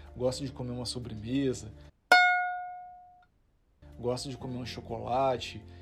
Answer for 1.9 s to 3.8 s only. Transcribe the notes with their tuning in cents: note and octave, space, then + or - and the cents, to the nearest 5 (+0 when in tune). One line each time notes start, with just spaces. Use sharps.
F#5 -45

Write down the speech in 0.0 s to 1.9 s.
gosta de comer uma sobremesa,